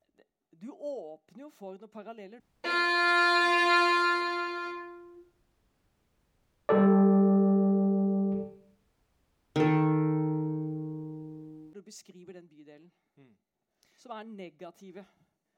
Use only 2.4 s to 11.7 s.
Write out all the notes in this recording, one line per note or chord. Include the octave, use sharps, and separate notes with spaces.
F4 F5
G3 G4 A4 D5
D#3 A4